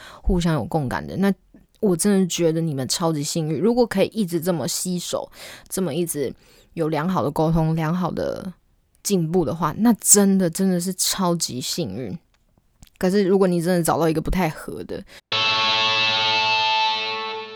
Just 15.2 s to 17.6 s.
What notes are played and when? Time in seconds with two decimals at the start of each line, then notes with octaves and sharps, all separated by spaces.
15.32 A4 C#5